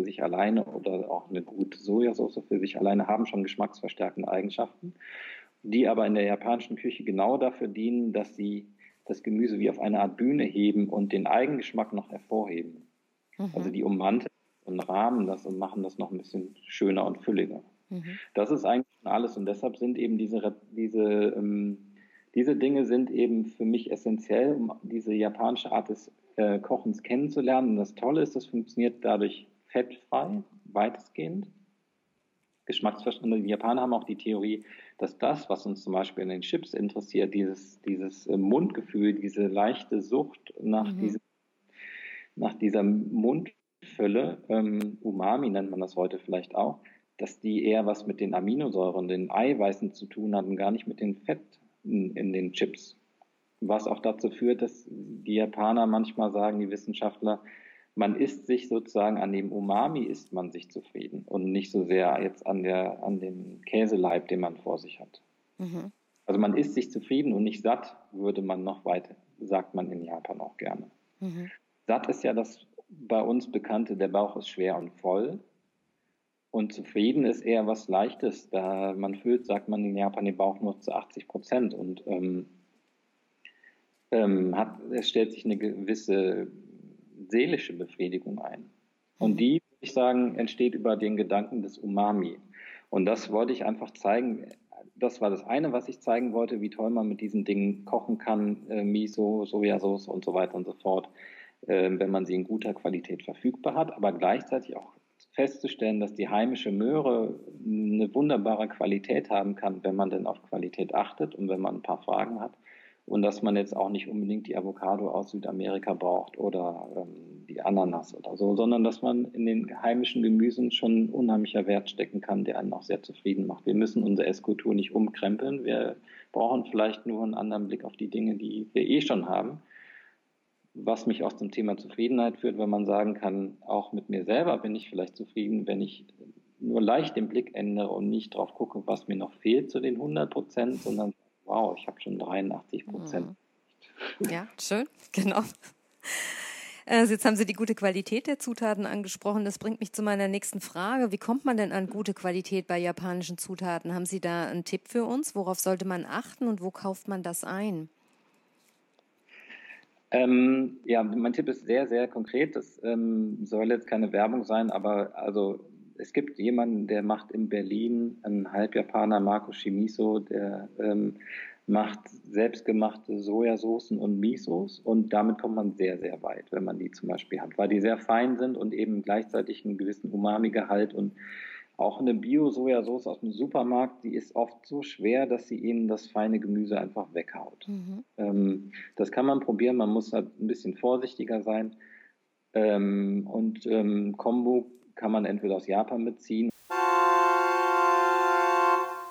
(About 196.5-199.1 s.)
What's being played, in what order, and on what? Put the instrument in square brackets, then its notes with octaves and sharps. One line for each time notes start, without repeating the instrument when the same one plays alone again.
[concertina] F4 F#4 C5 F5 A5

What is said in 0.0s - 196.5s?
sich alleine oder auch eine gute Sojasauce für sich alleine haben schon geschmacksverstärkende Eigenschaften, die aber in der japanischen Küche genau dafür dienen, dass sie das Gemüse wie auf eine Art Bühne heben und den Eigengeschmack noch hervorheben. Mhm. Also die ummanteln und rahmen das und machen das noch ein bisschen schöner und fülliger. Mhm. Das ist eigentlich schon alles und deshalb sind eben diese, diese, ähm, diese Dinge sind eben für mich essentiell, um diese japanische Art des äh, Kochens kennenzulernen. Und das Tolle ist, das funktioniert dadurch fettfrei, weitestgehend. Geschmacksverständnis. Die Japaner haben auch die Theorie, dass das, was uns zum Beispiel in den Chips interessiert, dieses, dieses äh, Mundgefühl, diese leichte Sucht nach, mhm. diesem, nach dieser Mundfülle, ähm, Umami nennt man das heute vielleicht auch, dass die eher was mit den Aminosäuren, den Eiweißen zu tun hatten, gar nicht mit den Fetten in den Chips. Was auch dazu führt, dass die Japaner manchmal sagen, die Wissenschaftler, man isst sich sozusagen an dem Umami isst man sich zufrieden und nicht so sehr jetzt an der an dem Käseleib, den man vor sich hat. Mhm. Also man isst sich zufrieden und nicht satt, würde man noch weiter, sagt man in Japan auch gerne. Mhm. Satt ist ja das bei uns bekannte, der Bauch ist schwer und voll. Und zufrieden ist eher was Leichtes. Da man füllt, sagt man in Japan den Bauch nur zu 80 Prozent und ähm, ähm, hat, es stellt sich eine gewisse seelische Befriedigung ein. Und die, würde ich sagen, entsteht über den Gedanken des Umami. Und das wollte ich einfach zeigen. Das war das eine, was ich zeigen wollte, wie toll man mit diesen Dingen kochen kann, äh, Miso, Sojasauce und so weiter und so fort, äh, wenn man sie in guter Qualität verfügbar hat, aber gleichzeitig auch festzustellen, dass die heimische Möhre eine wunderbare Qualität haben kann, wenn man denn auf Qualität achtet und wenn man ein paar Fragen hat. Und dass man jetzt auch nicht unbedingt die Avocado aus Südamerika braucht oder ähm, die Ananas oder so, sondern dass man in den heimischen Gemüsen schon unheimlicher Wert stecken kann, der einen auch sehr zufrieden macht. Wir müssen unsere Esskultur nicht umkrempeln. Wir brauchen vielleicht nur einen anderen Blick auf die Dinge, die wir eh schon haben was mich aus dem Thema Zufriedenheit führt, wenn man sagen kann, auch mit mir selber bin ich vielleicht zufrieden, wenn ich nur leicht den Blick ändere und nicht drauf gucke, was mir noch fehlt zu den 100 Prozent, sondern wow, ich habe schon 83 Prozent. Ja, schön, genau. Also jetzt haben Sie die gute Qualität der Zutaten angesprochen. Das bringt mich zu meiner nächsten Frage. Wie kommt man denn an gute Qualität bei japanischen Zutaten? Haben Sie da einen Tipp für uns? Worauf sollte man achten und wo kauft man das ein? Ähm, ja, mein Tipp ist sehr, sehr konkret. Das ähm, soll jetzt keine Werbung sein, aber also es gibt jemanden, der macht in Berlin, ein Halbjapaner, Marco Shimiso, der ähm, macht selbstgemachte Sojasoßen und Misos und damit kommt man sehr, sehr weit, wenn man die zum Beispiel hat, weil die sehr fein sind und eben gleichzeitig einen gewissen Umami-Gehalt und auch eine Bio-Sojasauce aus dem Supermarkt, die ist oft so schwer, dass sie ihnen das feine Gemüse einfach weghaut. Mhm. Ähm, das kann man probieren, man muss halt ein bisschen vorsichtiger sein. Ähm, und ähm, Kombu kann man entweder aus Japan beziehen